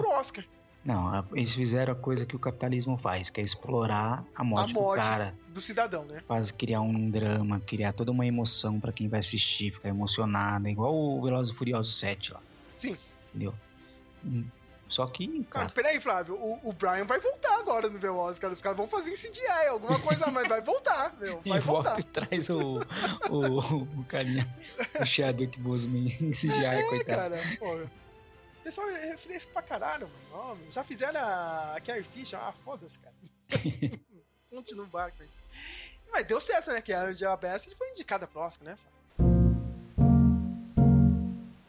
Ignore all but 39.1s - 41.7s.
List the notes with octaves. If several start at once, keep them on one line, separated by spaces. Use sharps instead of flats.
C2 A#2 F3
D#2 C#3 F#3 A#3
D#2 C#3 F#3 A#3